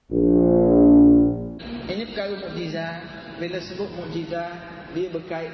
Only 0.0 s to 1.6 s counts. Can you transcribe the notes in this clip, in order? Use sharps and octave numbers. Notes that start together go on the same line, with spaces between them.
A#1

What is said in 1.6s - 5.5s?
ini perkara mukjizat. Bila sebut mukjizat dia berkait